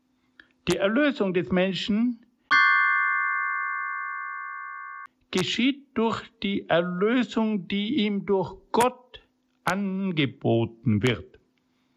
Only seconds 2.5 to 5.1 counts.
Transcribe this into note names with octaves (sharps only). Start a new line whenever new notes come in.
C#6 D6 F#6 G6 A6 C7